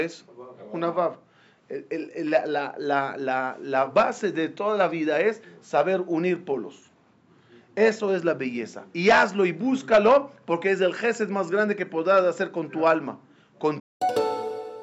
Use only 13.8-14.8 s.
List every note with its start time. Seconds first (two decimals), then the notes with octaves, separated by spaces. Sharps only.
14.01 F#5
14.09 B4
14.16 A4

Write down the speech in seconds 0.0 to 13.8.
es una vav. La base de toda la vida es saber unir polos. Eso es la belleza. Y hazlo y búscalo porque es el gesed más grande que podrás hacer con tu alma, con